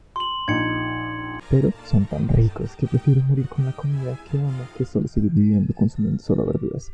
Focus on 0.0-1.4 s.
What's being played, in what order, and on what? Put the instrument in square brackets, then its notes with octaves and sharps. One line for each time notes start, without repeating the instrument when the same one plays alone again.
[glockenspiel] C6 F#7
[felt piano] A#1 D#4 [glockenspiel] G#6 C#7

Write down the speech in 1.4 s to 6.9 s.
Pero son tan ricos que prefiero morir con la comida que amo que solo seguir viviendo consumiendo solo verduras.